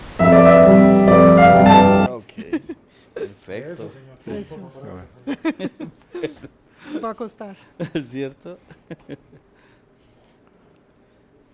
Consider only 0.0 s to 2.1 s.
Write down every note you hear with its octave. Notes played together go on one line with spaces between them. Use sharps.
F2 E5
D5
E5
C3 G3
F2 D5
F5
C3 G3
A5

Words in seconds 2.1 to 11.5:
Ok, perfecto. Eso, señor. Eso. Un poco. Va a costar. ¿Es cierto?